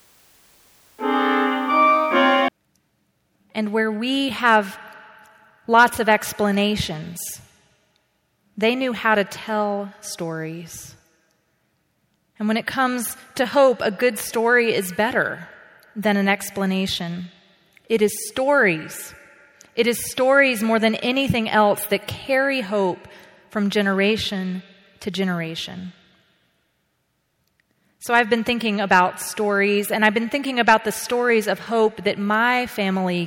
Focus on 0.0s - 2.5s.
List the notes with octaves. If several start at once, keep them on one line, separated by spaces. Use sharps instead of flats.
C4 D4 G#4 A4
D#4 D6
C4 F4 C#5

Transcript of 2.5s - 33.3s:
And where we have lots of explanations, they knew how to tell stories. And when it comes to hope, a good story is better than an explanation. It is stories. It is stories more than anything else that carry hope from generation to generation. So I've been thinking about stories, and I've been thinking about the stories of hope that my family